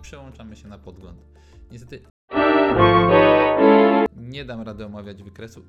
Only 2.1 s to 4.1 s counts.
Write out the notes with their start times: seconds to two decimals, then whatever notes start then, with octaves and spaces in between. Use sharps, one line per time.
2.34 D4 D#4 G4 A#4 E5
2.75 G#1 F3 A3 C#6
3.10 D#4 G4 A4 B4 C#5 D#5
3.57 G#3 C#4 E4 F4 A4